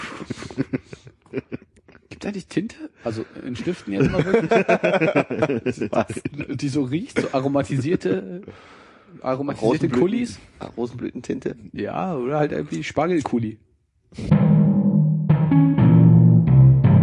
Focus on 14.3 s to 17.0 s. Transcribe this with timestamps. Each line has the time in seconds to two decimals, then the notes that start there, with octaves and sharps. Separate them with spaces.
14.31 D#3 G3 G#3
15.29 D#3
15.51 C#4
15.78 A#2 E3 F3
16.47 C2
16.84 A1 G2 E3 G3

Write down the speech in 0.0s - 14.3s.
Gibt eigentlich Tinte? Also in Stiften jetzt mal wirklich? Was? Die so riecht, so aromatisierte, aromatisierte Rosenblüten. Kulis? Ah, Rosenblütentinte. Ja, oder halt irgendwie Spargelkuli.